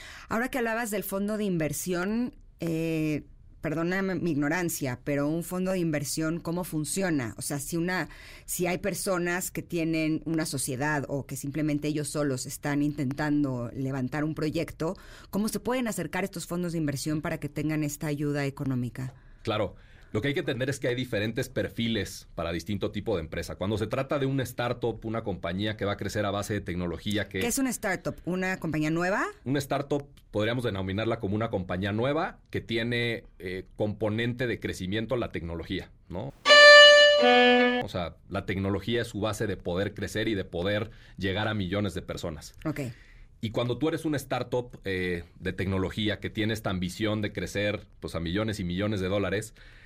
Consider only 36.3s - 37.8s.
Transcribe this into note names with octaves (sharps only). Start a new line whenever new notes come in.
D5
B3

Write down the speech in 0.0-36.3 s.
Ahora que hablabas del fondo de inversión, eh, perdóname mi ignorancia, pero un fondo de inversión, ¿cómo funciona? O sea, si una, si hay personas que tienen una sociedad o que simplemente ellos solos están intentando levantar un proyecto, ¿cómo se pueden acercar estos fondos de inversión para que tengan esta ayuda económica? Claro. Lo que hay que entender es que hay diferentes perfiles para distinto tipo de empresa. Cuando se trata de una startup, una compañía que va a crecer a base de tecnología, que ¿Qué es una startup? ¿Una compañía nueva? Una startup podríamos denominarla como una compañía nueva que tiene eh, componente de crecimiento la tecnología, ¿no?